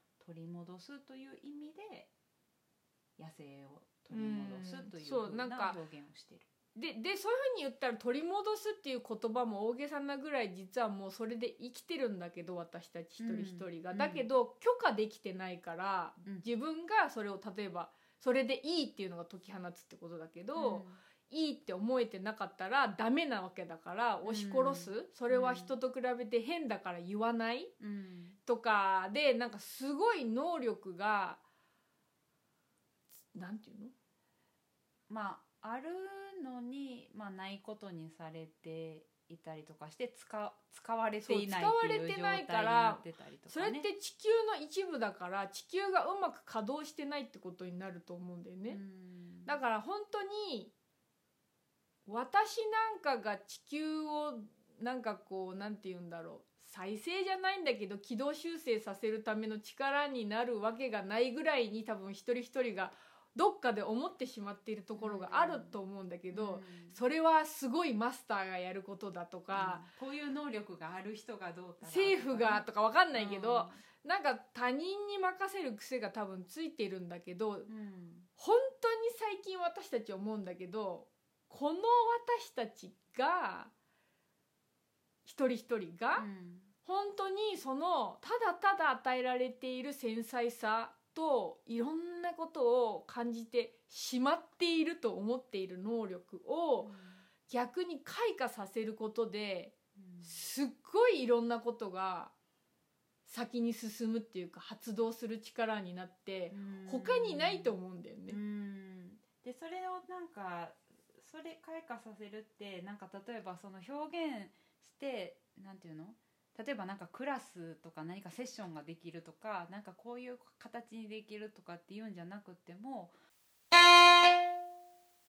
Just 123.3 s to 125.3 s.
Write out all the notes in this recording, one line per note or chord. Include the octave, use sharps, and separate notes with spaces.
F4